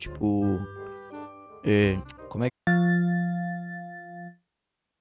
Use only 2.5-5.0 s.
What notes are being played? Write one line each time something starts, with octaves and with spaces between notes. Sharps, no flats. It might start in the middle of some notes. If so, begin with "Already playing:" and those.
F3 F5 A6